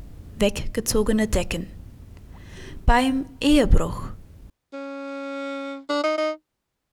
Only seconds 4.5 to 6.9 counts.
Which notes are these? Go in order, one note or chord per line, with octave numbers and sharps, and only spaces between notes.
C#4
D4
D#4
D#4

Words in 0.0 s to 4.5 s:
weggezogene Decken. Beim Ehebruch,